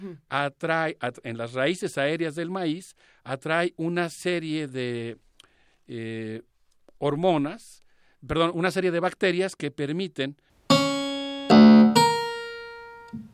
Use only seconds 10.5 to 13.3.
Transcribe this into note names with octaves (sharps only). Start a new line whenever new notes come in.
C#4
D2
A#4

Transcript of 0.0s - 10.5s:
atrae, at- en las raíces aéreas del maíz, atrae una serie de eh, hormonas, perdón, una serie de bacterias que permiten,